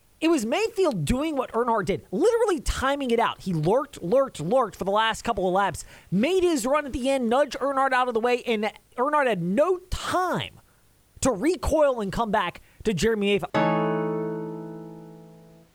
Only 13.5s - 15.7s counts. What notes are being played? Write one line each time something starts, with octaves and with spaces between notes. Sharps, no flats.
E3 A3 D#4 A4 C#5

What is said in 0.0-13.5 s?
it was Mayfield doing what Earnhardt did, literally timing it out. He lurked, lurked, lurked for the last couple of laps, made his run at the end, nudged Earnhardt out of the way, and Earnhardt had no time to recoil and come back to Jeremy Mayfield.